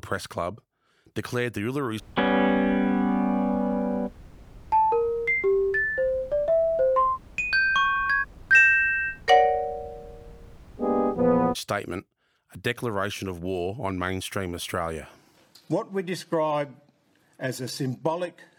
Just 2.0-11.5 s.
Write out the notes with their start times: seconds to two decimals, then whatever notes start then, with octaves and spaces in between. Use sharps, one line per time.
2.18 G3 B3 C#4
4.72 A5
4.92 A#4
5.27 C7
5.44 G4
5.74 A6
5.98 C5
6.32 D5
6.48 E5
6.79 C5
6.96 C6
7.38 D#7
7.53 G6
7.76 C#6
8.10 G#6
8.51 G6 A#6 E7
9.28 A#4 C#5 D5 F#5
10.80 G#3 A#3 B3 D4 G4 G#4
11.16 E2 A#2 F3 B3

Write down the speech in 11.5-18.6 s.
Statement a declaration of war on mainstream Australia. What we describe as a symbolic